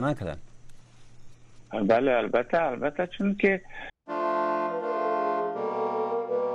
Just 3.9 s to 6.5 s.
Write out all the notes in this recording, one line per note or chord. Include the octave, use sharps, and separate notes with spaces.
F3 A3 D4 F4
B4
F3 A3 D4 F4 A#4
G#4
A4
G#4
G#4
B2 G3 A#3 A4
A4
A4
A#4
B2 G3 A#3 B4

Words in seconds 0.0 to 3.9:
نکردن بله البته البته چون که